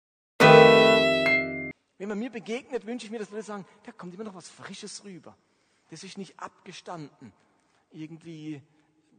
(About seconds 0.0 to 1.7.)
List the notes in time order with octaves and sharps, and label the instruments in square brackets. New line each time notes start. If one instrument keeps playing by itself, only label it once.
[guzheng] F2 D#3 G4 [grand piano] A3 B4 B6 [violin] E5
[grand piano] C7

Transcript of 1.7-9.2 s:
Wenn man mir begegnet, wünsche ich mir, dass Leute sagen, da kommt immer noch was Frisches rüber. Das ist nicht abgestanden, irgendwie